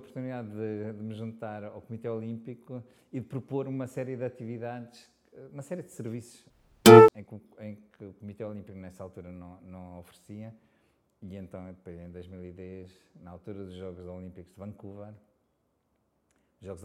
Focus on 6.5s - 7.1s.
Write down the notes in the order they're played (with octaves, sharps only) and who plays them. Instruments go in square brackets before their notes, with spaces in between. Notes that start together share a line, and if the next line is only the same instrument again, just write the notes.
[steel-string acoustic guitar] A#2 [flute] A4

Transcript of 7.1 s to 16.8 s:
em que, em que o Comitê Olímpico nessa altura não, não oferecia. E então, depois, em 2010, na altura dos Jogos Olímpicos de Vancouver, Jogos